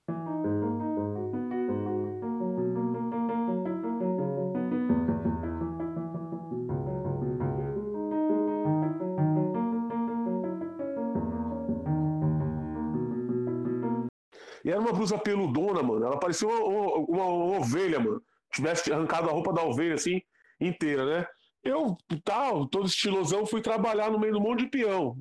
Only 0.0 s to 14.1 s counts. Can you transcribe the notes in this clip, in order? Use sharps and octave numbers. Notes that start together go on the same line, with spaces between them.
E3
D#4
G#2
A#3
D#4
G#2
F#4
B3
F#4
G#2
F#4
F#4
A#3
F#3
B2
A#3
A#3
A#3
A#3
F#3
E4
A#3
F#3
C#3
F#3
B3
B3
E2
E2
E2
E4
E3
E4
E3
E3
E3
B2
C#2
F#3
C#2
B2
C#2
G#3
G#3
D#4
D#4
G#3
D#4
D#3
E4
F#3
D#3
F#3
A#3
A#3
A#3
A#3
F#3
E4
E4
C#4
A#3
E2
A#3
C#4
E2
D#3
D#3
D#2
D#2
D#3
A#3
B2
B2
B2
E4
B2
A#3